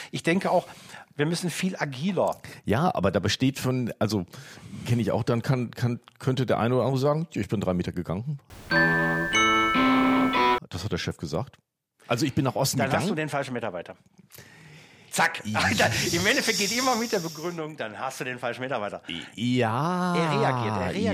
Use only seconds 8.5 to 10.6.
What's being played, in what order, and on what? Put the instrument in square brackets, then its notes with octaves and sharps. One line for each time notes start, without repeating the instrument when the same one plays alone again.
[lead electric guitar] E2 [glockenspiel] G6 A6
[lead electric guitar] A2 [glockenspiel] E6 C#7 F#7
[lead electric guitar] B1 C4
F#4 B4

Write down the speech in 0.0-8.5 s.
Ich denke auch, wir müssen viel agiler. Ja, aber da besteht von, also kenne ich auch, dann kann, kann, könnte der eine oder andere sagen, ich bin drei Meter gegangen.